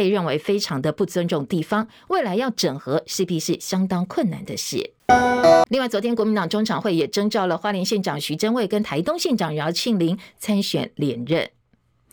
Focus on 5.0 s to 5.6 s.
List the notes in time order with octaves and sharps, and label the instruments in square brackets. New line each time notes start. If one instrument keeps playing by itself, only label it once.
[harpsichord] B3 [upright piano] F#5
[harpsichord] E3